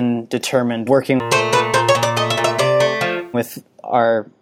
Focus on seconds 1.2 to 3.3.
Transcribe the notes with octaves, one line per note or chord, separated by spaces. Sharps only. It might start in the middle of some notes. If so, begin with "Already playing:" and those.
Already playing: A#2
A3 C5
A#2 B4
A#2 C5
C#5
A#2
D5
A3 D#5
E5
A#2
E5
C3 D5
A3
F3